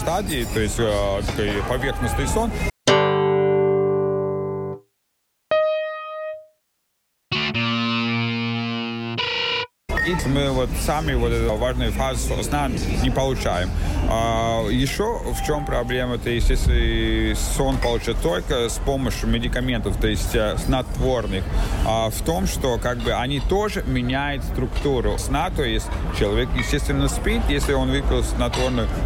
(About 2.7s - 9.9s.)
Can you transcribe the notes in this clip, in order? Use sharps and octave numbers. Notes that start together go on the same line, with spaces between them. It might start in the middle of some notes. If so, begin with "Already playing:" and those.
G2 D3
D#5
A3 F#4
A#2
A#4 B4